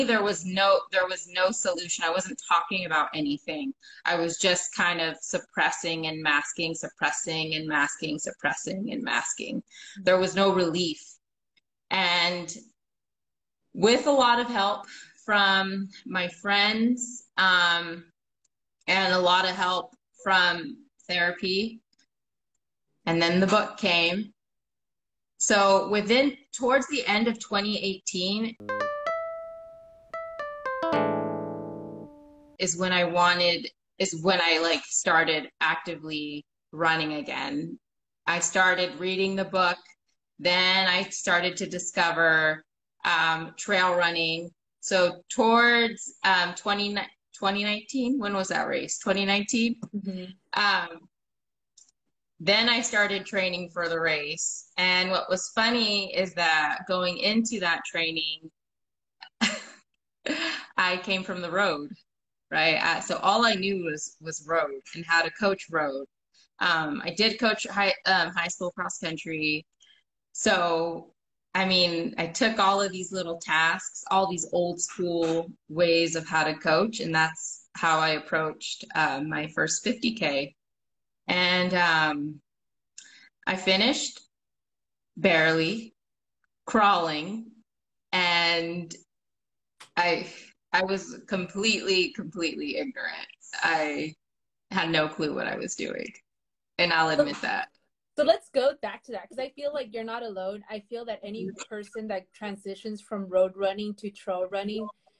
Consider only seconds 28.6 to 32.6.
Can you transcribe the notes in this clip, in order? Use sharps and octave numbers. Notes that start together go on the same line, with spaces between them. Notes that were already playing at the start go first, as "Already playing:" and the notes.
Already playing: G#2
C5
D5
E5
E5
D5
C5
E4
A2 E3 G#3 D4